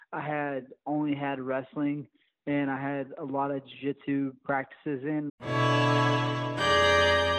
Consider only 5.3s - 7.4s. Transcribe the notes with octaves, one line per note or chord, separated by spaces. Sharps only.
B2 D3 E4 C#5
F2 G#4 D5 A#5 G6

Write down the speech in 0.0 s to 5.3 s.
I had only had wrestling and I had a lot of jiu-jitsu practices in.